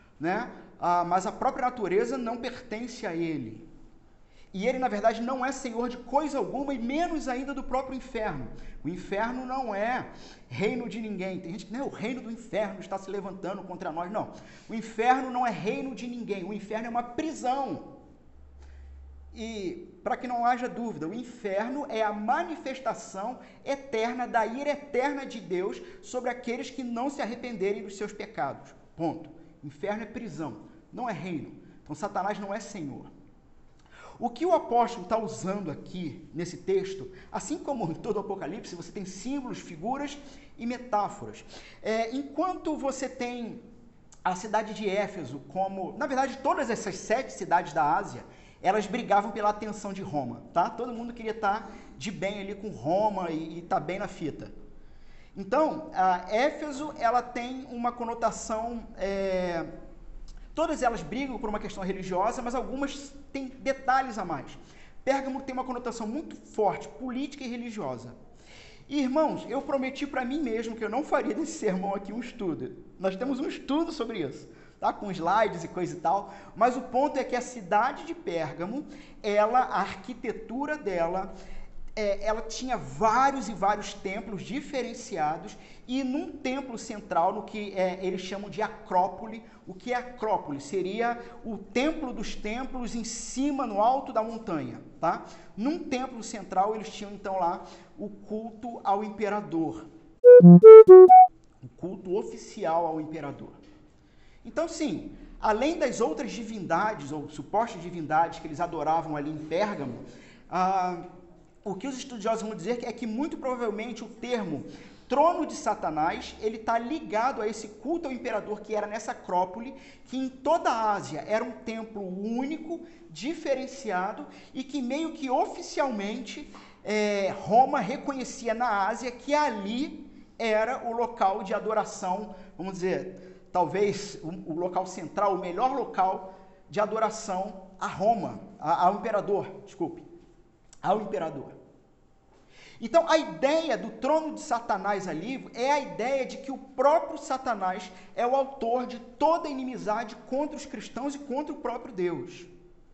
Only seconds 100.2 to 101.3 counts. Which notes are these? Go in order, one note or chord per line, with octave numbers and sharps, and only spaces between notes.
B4
F3
A4
F#4
F#5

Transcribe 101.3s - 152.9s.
o culto oficial ao imperador. Então, sim, além das outras divindades ou supostas divindades que eles adoravam ali em Pérgamo, ah, o que os estudiosos vão dizer é que muito provavelmente o termo trono de Satanás, ele está ligado a esse culto ao imperador que era nessa Acrópole, que em toda a Ásia era um templo único, diferenciado e que meio que oficialmente é, Roma reconhecia na Ásia que ali era o local de adoração, vamos dizer, talvez o, o local central, o melhor local de adoração a Roma, ao imperador, desculpe, ao imperador. Então, a ideia do trono de Satanás ali é a ideia de que o próprio Satanás é o autor de toda inimizade contra os cristãos e contra o próprio Deus.